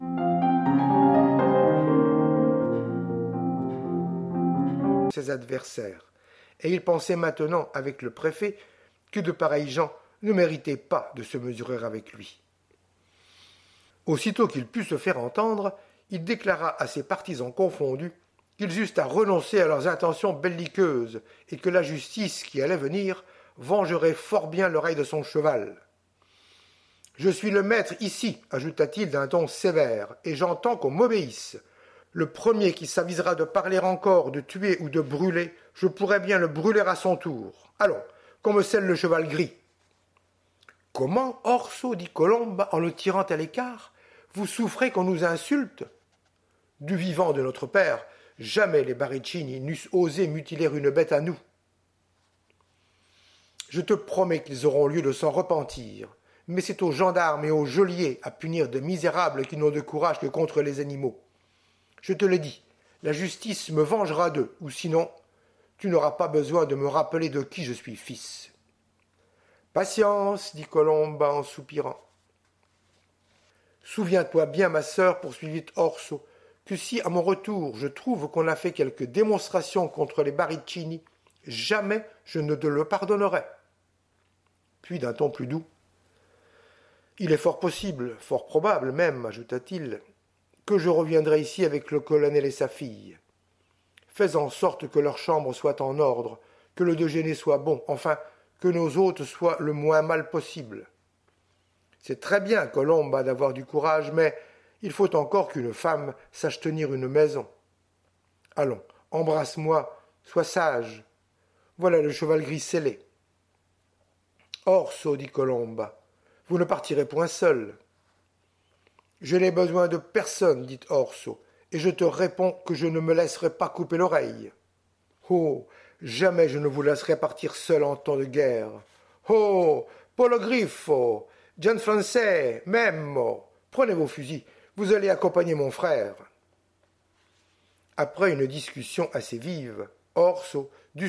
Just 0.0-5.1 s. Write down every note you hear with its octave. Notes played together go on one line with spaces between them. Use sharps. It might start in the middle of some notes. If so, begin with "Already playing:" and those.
Already playing: F3 C4
F3 F5
C4 G5
C#3 A#5
G#5
G3 C#4
F5
C#3 D#5
G3 C#4 C5
D#3
A#3 C#4
D#3
A#3 C#4
A#2 A#4
F3 C4
A#2 A#4
F3 C4
C3
F3 C4
C3
F3 C4
C#3
G3 C#4